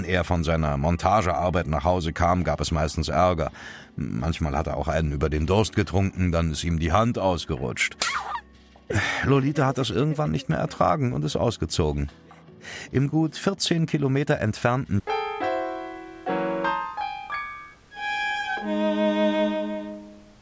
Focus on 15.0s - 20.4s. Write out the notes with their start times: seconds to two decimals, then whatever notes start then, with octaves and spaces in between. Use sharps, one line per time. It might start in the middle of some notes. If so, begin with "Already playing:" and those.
15.07 G#4 A4 G5
15.40 E4 F#4 C5 E5
16.26 E3 F#3 A#3 C#4 F#4
16.64 A5 A#5 C6 D#6 G6
16.97 G5 G#5
17.30 D6 G#6 C#7
17.96 G5 G#5 G#6
18.61 G#3 D#4